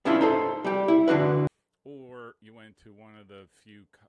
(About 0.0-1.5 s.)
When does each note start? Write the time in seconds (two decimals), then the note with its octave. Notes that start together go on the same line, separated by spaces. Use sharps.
0.05 B3 C#4 D4 E4 F4
0.21 D#4 A4 C5
0.65 G3 G4
0.88 E4
1.08 D3 D4 F#4 B4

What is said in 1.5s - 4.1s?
or you went to one of the few